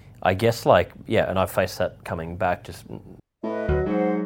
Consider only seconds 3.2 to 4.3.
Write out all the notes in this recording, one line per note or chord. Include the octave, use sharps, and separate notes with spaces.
A2 B4 D#5
D2 F#3
G#2 F#3 C5 F#5